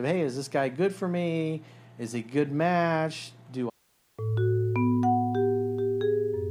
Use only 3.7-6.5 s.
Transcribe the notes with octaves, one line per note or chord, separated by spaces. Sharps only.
A2
F#4
B3
F#5
G4
G4
G#4
F#2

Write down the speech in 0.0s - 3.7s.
hey is this guy good for me? Is he a good match? Do